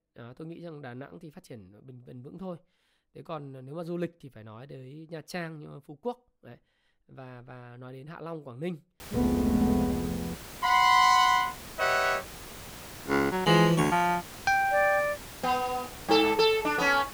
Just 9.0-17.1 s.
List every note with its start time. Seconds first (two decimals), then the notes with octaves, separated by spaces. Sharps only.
9.14 F1 C#2 F3 G#3 A3 B3
10.64 F#5 B5 C6
11.79 G4 B4 C#5 D#5 E5 F#5
13.08 C#2
13.32 F#3
13.46 E3 F3 G#3
13.77 D2 C#5
13.91 F3
14.47 G5
14.71 D5
15.43 B3
16.08 G#2 A4
16.39 A4
16.65 D4
16.78 B3 C#4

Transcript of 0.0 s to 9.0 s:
À, tôi nghĩ rằng Đà Nẵng thì phát triển bình bền vững thôi. Thế còn nếu mà du lịch thì phải nói tới Nha Trang nhưng mà Phú Quốc đấy và và nói đến Hạ Long Quảng Ninh.